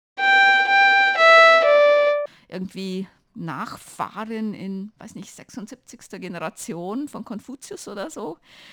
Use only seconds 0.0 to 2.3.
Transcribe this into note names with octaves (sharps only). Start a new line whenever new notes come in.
G5
G5
E5
D5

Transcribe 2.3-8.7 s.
irgendwie Nachfahrin in, weiß nicht, 76. Generation von Konfuzius oder so.